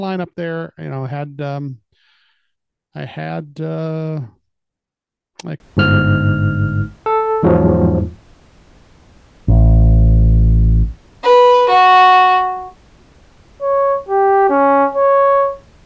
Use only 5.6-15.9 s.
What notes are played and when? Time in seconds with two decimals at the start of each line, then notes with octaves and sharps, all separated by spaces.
5.77 G1 G#2 F6
7.06 A4
7.43 E2 G#2 F3 F#3
9.48 A1
11.24 B4
11.69 F#4
13.62 C#5
14.08 G4
14.50 C#4
14.95 C#5